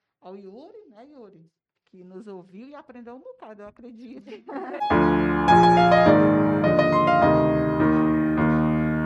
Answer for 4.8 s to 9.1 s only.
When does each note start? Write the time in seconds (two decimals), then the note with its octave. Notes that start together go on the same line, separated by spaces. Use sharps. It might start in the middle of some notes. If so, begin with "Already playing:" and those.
Already playing: G#5
4.90 D2 D3 F3
5.48 A#1 A#2 F3 G#5
5.63 G#5
5.77 F5
5.91 D#5
6.06 A#1 G#2 D#3 D5
6.64 D#2 D3 F3 D#5
6.79 D#5
6.92 C6
7.07 F5
7.21 D2 C3 D#3 D#5
7.79 D#2 D#3
8.37 D#2 D#3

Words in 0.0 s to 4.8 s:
ao Yuri, né, Yuri? Que nos ouviu e aprendeu um bocado, eu acredito.